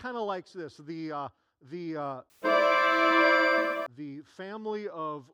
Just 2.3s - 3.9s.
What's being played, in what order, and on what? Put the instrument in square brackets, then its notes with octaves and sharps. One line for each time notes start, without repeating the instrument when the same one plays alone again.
[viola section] E4 D5 [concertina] C5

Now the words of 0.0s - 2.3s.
kind of like this. The, uh, the, uh,